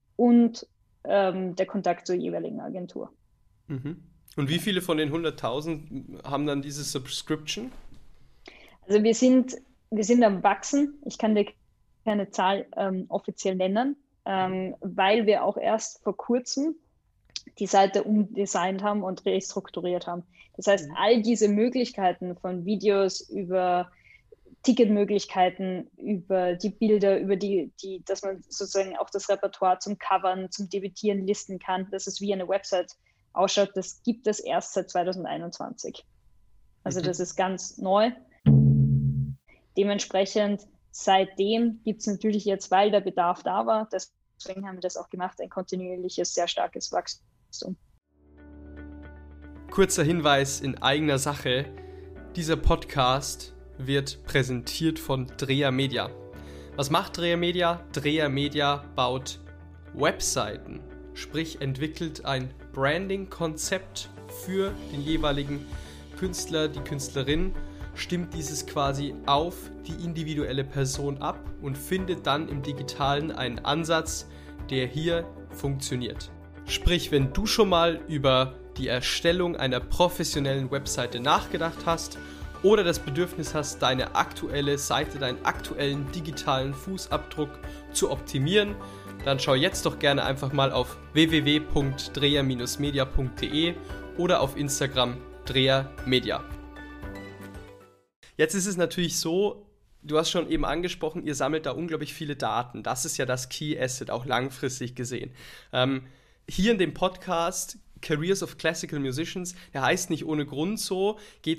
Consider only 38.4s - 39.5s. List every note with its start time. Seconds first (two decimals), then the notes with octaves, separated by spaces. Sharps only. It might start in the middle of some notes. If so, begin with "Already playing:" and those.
38.46 C2 C#3 A3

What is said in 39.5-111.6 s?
Dementsprechend seitdem gibt es natürlich jetzt, weil der Bedarf da war, deswegen haben wir das auch gemacht, ein kontinuierliches, sehr starkes Wachstum. Kurzer Hinweis in eigener Sache. Dieser Podcast wird präsentiert von Dreher Media. Was macht Dreher Media? Dreher Media baut Webseiten, sprich entwickelt ein Branding-Konzept für den jeweiligen Künstler, die Künstlerin, stimmt dieses quasi auf die individuelle Person ab und findet dann im digitalen einen Ansatz, der hier funktioniert. Sprich, wenn du schon mal über die Erstellung einer professionellen Webseite nachgedacht hast oder das Bedürfnis hast, deine aktuelle Seite, deinen aktuellen digitalen Fußabdruck zu optimieren, dann schau jetzt doch gerne einfach mal auf www.dreher-media.de oder auf Instagram Dreher Media. Jetzt ist es natürlich so, du hast schon eben angesprochen, ihr sammelt da unglaublich viele Daten. Das ist ja das Key Asset, auch langfristig gesehen. Ähm, hier in dem Podcast Careers of Classical Musicians, der heißt nicht ohne Grund so, geht